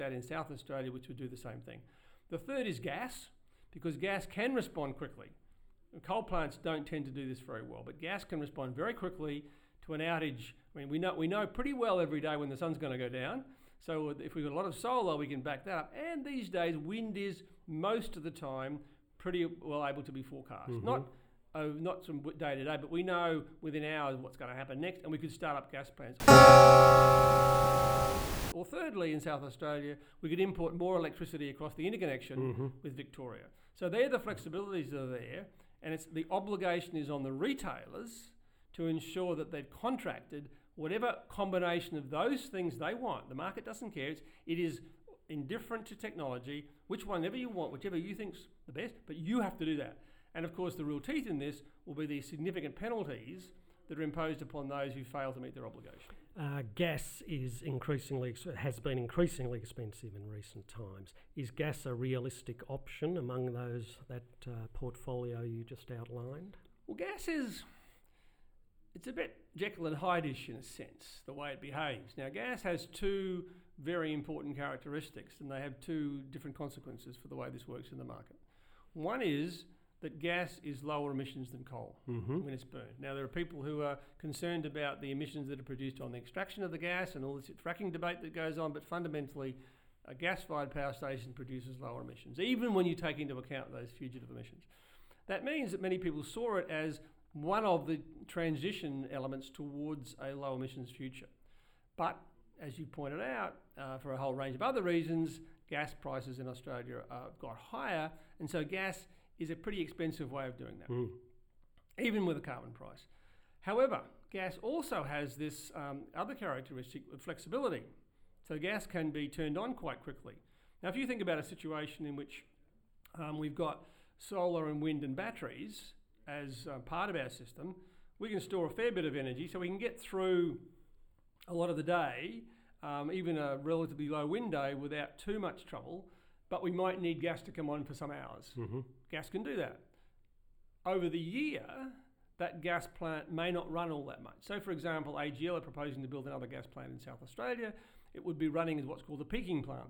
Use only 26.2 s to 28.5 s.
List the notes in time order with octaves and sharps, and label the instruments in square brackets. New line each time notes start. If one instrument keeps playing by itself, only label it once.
[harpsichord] C3 C#4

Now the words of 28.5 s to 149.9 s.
Or thirdly, in South Australia, we could import more electricity across the interconnection Mhm. with Victoria. So they're the flexibilities are there, and it's the obligation is on the retailers to ensure that they've contracted whatever combination of those things they want. The market doesn't care. It's, it is indifferent to technology, which one ever you want, whichever you think's the best, but you have to do that. And of course, the real teeth in this will be the significant penalties that are imposed upon those who fail to meet their obligation. Uh, gas is increasingly has been increasingly expensive in recent times. Is gas a realistic option among those that uh, portfolio you just outlined? Well, gas is it's a bit Jekyll and Hyde-ish in a sense, the way it behaves. Now, gas has two very important characteristics, and they have two different consequences for the way this works in the market. One is that gas is lower emissions than coal Mm-hmm. when it's burned. Now, there are people who are concerned about the emissions that are produced on the extraction of the gas and all this fracking debate that goes on, but fundamentally, a gas-fired power station produces lower emissions, even when you take into account those fugitive emissions. That means that many people saw it as one of the transition elements towards a low emissions future. But as you pointed out, uh, for a whole range of other reasons, gas prices in Australia uh, got higher, and so gas is a pretty expensive way of doing that, Mm. even with a carbon price. However, gas also has this um, other characteristic of flexibility. So gas can be turned on quite quickly. Now, if you think about a situation in which um, we've got solar and wind and batteries as uh, part of our system, we can store a fair bit of energy so we can get through a lot of the day, um, even a relatively low wind day, without too much trouble. But we might need gas to come on for some hours. Mm-hmm. Gas can do that. Over the year, that gas plant may not run all that much. So, for example, AGL are proposing to build another gas plant in South Australia. It would be running as what's called a peaking plant.